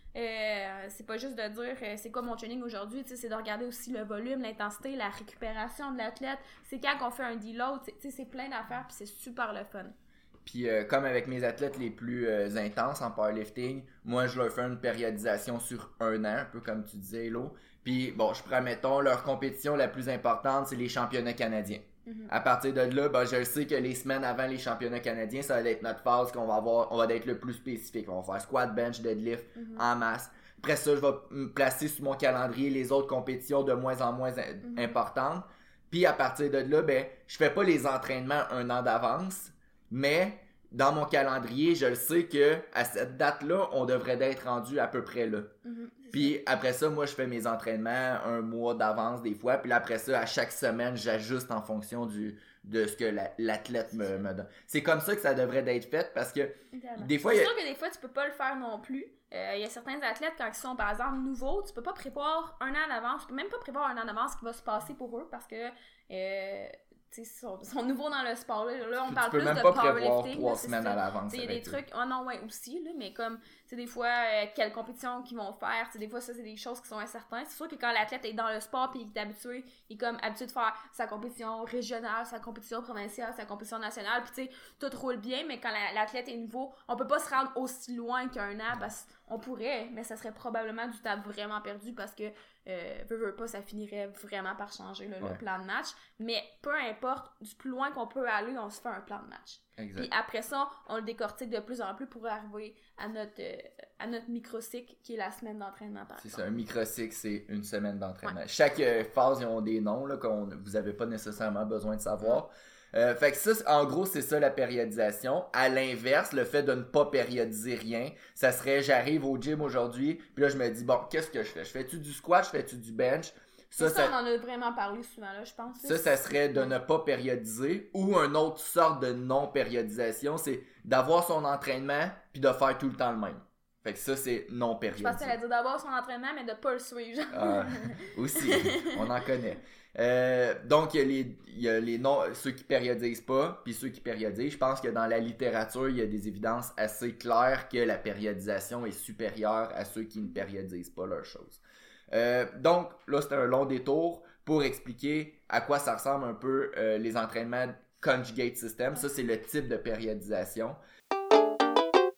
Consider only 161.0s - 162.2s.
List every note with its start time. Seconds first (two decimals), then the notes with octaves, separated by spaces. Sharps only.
161.11 G4
161.31 A3 D4 G#4
161.60 A#3 D4 G4
161.76 E4 B4
161.94 F#4 G4 C5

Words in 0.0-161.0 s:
euh, c'est pas juste de dire euh, c'est quoi mon training aujourd'hui, c'est de regarder aussi le volume, l'intensité, la récupération de l'athlète. C'est quand qu'on fait un deload, c'est plein d'affaires puis c'est super le fun. Puis euh, comme avec mes athlètes les plus euh, intenses en powerlifting, moi je leur fais une périodisation sur un an, un peu comme tu disais Hello. Puis bon, je prends mettons leur compétition la plus importante, c'est les championnats canadiens. Mhm. À partir de là, ben, je sais que les semaines avant les championnats canadiens, ça va être notre phase qu'on va avoir, on va être le plus spécifique. On va faire squat, bench, deadlift Mhm. en masse. Après ça, je vais me placer sur mon calendrier les autres compétitions de moins en moins in- Mhm. importantes. Puis à partir de là, ben, je fais pas les entraînements un an d'avance, mais dans mon calendrier, je le sais que à cette date-là, on devrait être rendu à peu près là. Mhm, Puis après ça, moi, je fais mes entraînements un mois d'avance des fois. Puis après ça, à chaque semaine, j'ajuste en fonction du de ce que la- l'athlète me, me donne. C'est comme ça que ça devrait d'être fait parce que des fois, c'est il y a- sûr que des fois, tu peux pas le faire non plus. Euh, Il y a certains athlètes, quand ils sont, par exemple, nouveaux, tu peux pas prévoir un an d'avance. Tu peux même pas prévoir un an d'avance ce qui va se passer pour eux parce que, euh, sont, ils sont nouveaux dans le sport. Là, Là, on tu parle peux plus même de pas prévoir powerlifting. trois semaines à l'avance. Il y a des trucs, oh non, ouais, aussi, là, mais comme, tu sais, des fois, euh, quelle compétition qu'ils vont faire, tu sais, des fois, ça, c'est des choses qui sont incertaines. C'est sûr que quand l'athlète est dans le sport puis il est habitué, il est comme habitué de faire sa compétition régionale, sa compétition provinciale, sa compétition nationale, puis tu sais, tout roule bien, mais quand la- l'athlète est nouveau, on peut pas se rendre aussi loin qu'un an, parce qu'on pourrait, mais ça serait probablement du temps vraiment perdu parce que, euh, veux, veux pas, ça finirait vraiment par changer, là, Ouais. le plan de match. Mais peu importe, du plus loin qu'on peut aller, on se fait un plan de match. Exact. Puis après ça, on le décortique de plus en plus pour arriver à notre euh, à notre microcycle qui est la semaine d'entraînement C'est ça, un microcycle, c'est une semaine d'entraînement. Chaque euh, phase, ils ont des noms là qu'on vous avez pas nécessairement besoin de savoir. Euh, fait que ça, en gros, c'est ça la périodisation. À l'inverse, le fait de ne pas périodiser rien, ça serait j'arrive au gym aujourd'hui, puis là je me dis bon, qu'est-ce que je fais? Je fais-tu du squat, je fais-tu du bench? Ça, Ça, on en a vraiment parlé souvent là, je pense. ça, ça serait de ne pas périodiser ou une autre sorte de non périodisation, c'est d'avoir son entraînement puis de faire tout le temps le même. Fait que ça, c'est non Je périodisé. pense qu'elle a dit d'avoir son entraînement, mais de pas le suivre. Ah, aussi, on en connaît. Euh, donc il y a les il y a les noms ceux qui périodisent pas puis ceux qui périodisent. Je pense que dans la littérature, il y a des évidences assez claires que la périodisation est supérieure à ceux qui ne périodisent pas leurs choses. Euh, donc là, c'est un long détour pour expliquer à quoi ça ressemble un peu euh, les entraînements conjugate system. Ça, c'est le type de périodisation.